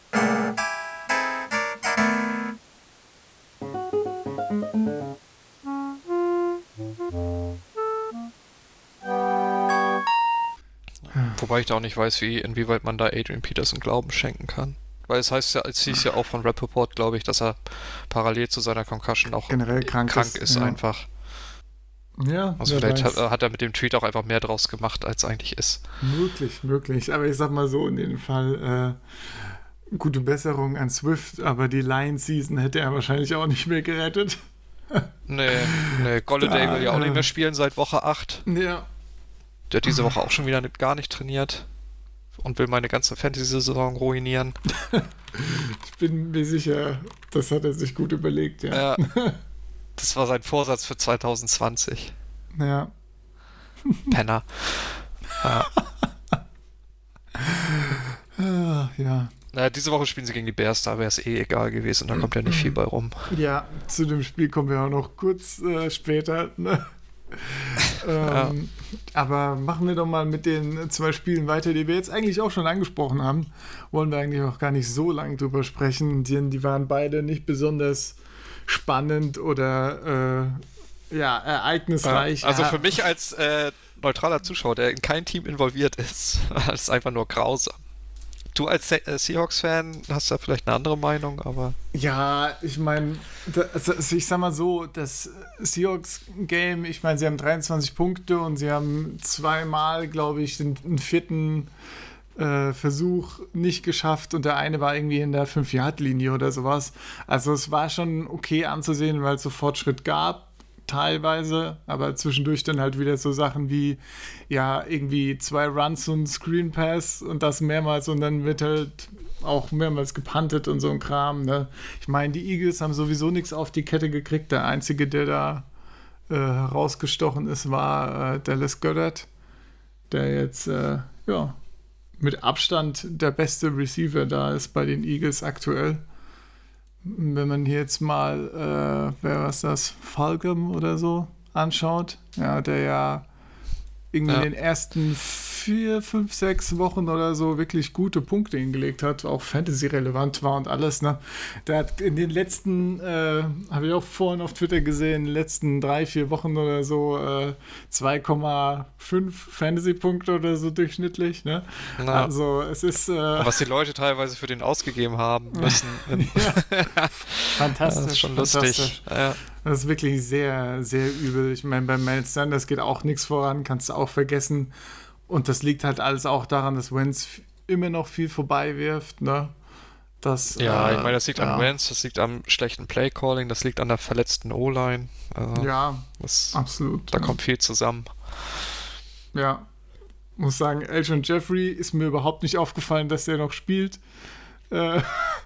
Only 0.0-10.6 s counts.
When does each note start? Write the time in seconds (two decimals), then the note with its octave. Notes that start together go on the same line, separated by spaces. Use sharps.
0.13 C#2 A#2 G3 A3 F#5 C6
0.58 E4 G4 G#5 D6
1.09 C4 D#4 E4 G#4 A4 B4
1.51 D4 A#4 C#5 D5
1.83 D4 E4 A#4 D#5 F#5 C6
1.98 D#3 A3 B3 E4 D5 C#6
3.61 C#3
3.74 F#4
3.93 G#4
4.05 F#4
4.26 C#3
4.38 F5
4.50 G#3
4.62 D#5
4.74 A3
4.86 D3
5.00 C#3
5.64 C#4
6.07 F4
6.77 A2
6.98 F4
7.11 F2
7.77 A4
8.12 A#3
9.03 G3 B3 G5
9.69 C#6 G#6
10.07 A#5